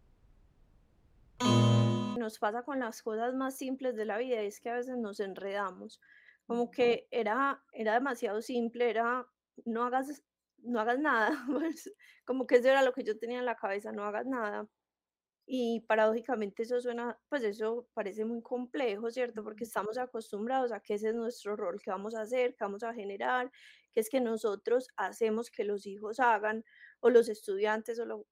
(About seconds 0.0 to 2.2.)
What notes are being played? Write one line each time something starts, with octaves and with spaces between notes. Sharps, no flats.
A#2 G#3 B3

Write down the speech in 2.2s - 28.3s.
nos pasa con las cosas más simples de la vida, es que a veces nos enredamos como que era, era demasiado simple, era no hagas, no hagas nada, pues, como que eso era lo que yo tenía en la cabeza, no hagas nada. Y paradójicamente eso suena, pues eso parece muy complejo, ¿cierto? Porque estamos acostumbrados a que ese es nuestro rol, que vamos a hacer, que vamos a generar, que es que nosotros hacemos que los hijos hagan, o los estudiantes, o,